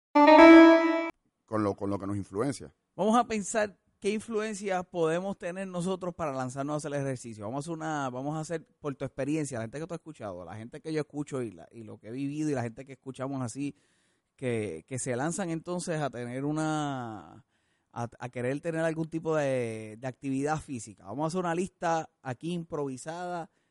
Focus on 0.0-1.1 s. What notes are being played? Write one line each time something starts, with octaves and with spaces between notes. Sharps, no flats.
D4
D#4
E4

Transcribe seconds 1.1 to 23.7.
con lo, con lo que nos influencia. Vamos a pensar ¿qué influencia podemos tener nosotros para lanzarnos a hacer el ejercicio? Vamos a hacer una, vamos a hacer por tu experiencia, la gente que tú has escuchado, la gente que yo escucho y, lo que he vivido y la gente que escuchamos así, que, se lanzan entonces a tener una, a, querer tener algún tipo de, actividad física. Vamos a hacer una lista aquí improvisada